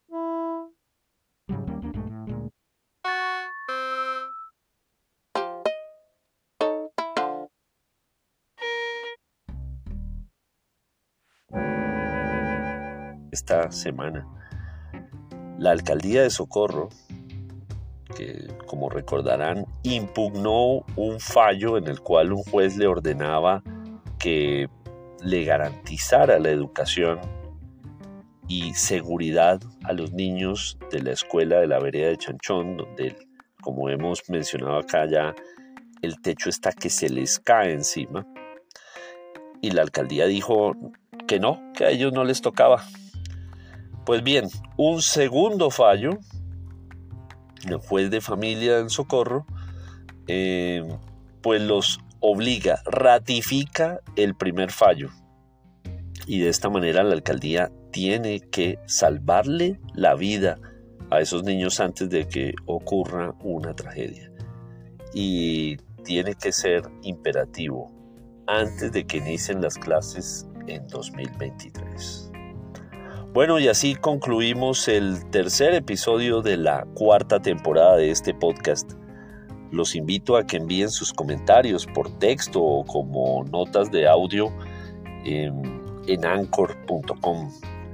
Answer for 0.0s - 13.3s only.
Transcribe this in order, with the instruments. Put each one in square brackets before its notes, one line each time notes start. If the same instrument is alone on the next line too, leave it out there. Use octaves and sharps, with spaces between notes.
[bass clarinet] E4
[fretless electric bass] G#2 C#3 F#3 G3
D#2 G3 A#3 C#4
D#2 A#3 B3 D4
A#1 G2 G#3 A3
A2
D2 A#2 G#3
[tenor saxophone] F#4 [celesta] C#6 A6
[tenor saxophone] C4
[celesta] E6
[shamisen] F3 G4
D#5
D#4 A4 C#5
E4
D3 F3
[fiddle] A#4
[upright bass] C2 C4
D#1 G3
[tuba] G#1 [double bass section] D2 [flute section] B4 C#5 G5